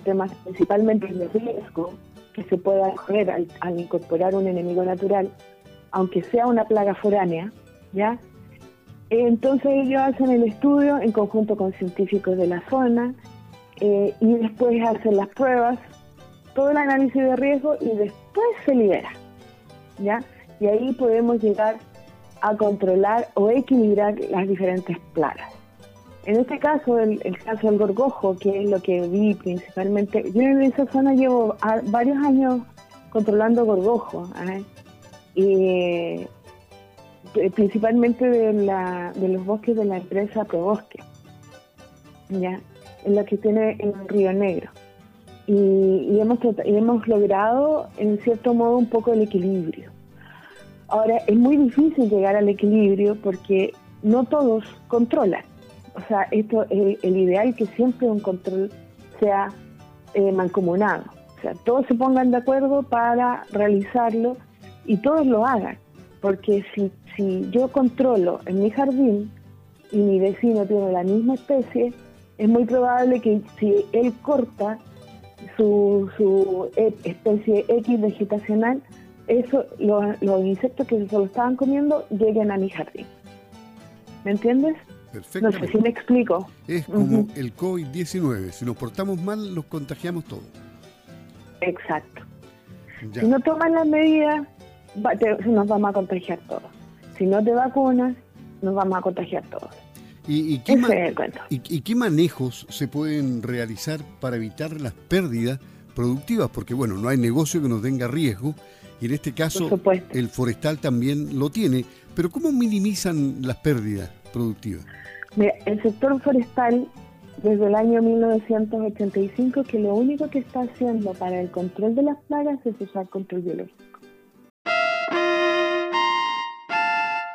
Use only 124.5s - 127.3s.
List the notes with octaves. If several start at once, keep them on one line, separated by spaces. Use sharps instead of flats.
E5 F5
F4 D#5
A#5 C6
F5 A5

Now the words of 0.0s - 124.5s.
tema principalmente de riesgo que se pueda correr al, incorporar un enemigo natural, aunque sea una plaga foránea, ¿ya? Entonces ellos hacen el estudio en conjunto con científicos de la zona eh, y después hacen las pruebas, todo el análisis de riesgo y después se libera, ¿ya? Y ahí podemos llegar a controlar o equilibrar las diferentes plagas. En este caso, el, caso del gorgojo, que es lo que vi principalmente, yo en esa zona llevo varios años controlando gorgojo, ¿eh? y eh, principalmente de, la, de los bosques de la empresa Probosque, ¿ya? en la que tiene en Río Negro. Y, hemos, y hemos logrado, en cierto modo, un poco el equilibrio. Ahora, es muy difícil llegar al equilibrio porque no todos controlan o sea, esto es el ideal que siempre un control sea eh, mancomunado. O sea, todos se pongan de acuerdo para realizarlo y todos lo hagan. Porque si, si yo controlo en mi jardín y mi vecino tiene la misma especie, es muy probable que si él corta su, su e, especie X vegetacional, eso, los, los insectos que se lo estaban comiendo lleguen a mi jardín. ¿Me entiendes? Perfecto. No sé si me explico. Es como el COVID-19. Si nos portamos mal, los contagiamos todos. Exacto. Si no toman las medidas, nos vamos a contagiar todos. Si no te vacunas, nos vamos a contagiar todos. ¿Y, qué y, qué manejos se pueden realizar para evitar las pérdidas productivas? Porque, bueno, no hay negocio que nos tenga riesgo y en este caso el forestal también lo tiene. Pero ¿cómo minimizan las pérdidas productivas? el sector forestal desde el año 1985 que lo único que está haciendo para el control de las plagas es usar control biológico.